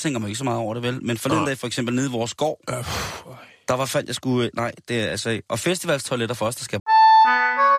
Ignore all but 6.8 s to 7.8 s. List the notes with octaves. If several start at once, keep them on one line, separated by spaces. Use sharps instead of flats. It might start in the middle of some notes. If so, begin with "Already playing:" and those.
A5
B3
C#5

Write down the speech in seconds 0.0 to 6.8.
tænker man ikke så meget over det vel. Men forleden Nej. dag for eksempel nede i vores skov, der var fandt jeg skulle, nej, det er altså, og festivalstoiletter for os, der skal